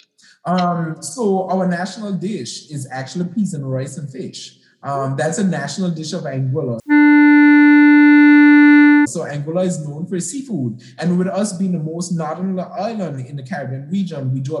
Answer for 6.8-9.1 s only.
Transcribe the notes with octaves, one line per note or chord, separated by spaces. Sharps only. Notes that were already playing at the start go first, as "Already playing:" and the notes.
D4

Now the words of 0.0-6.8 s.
Um, so, our national dish is actually peas and rice and fish. Um, that's a national dish of Anguilla.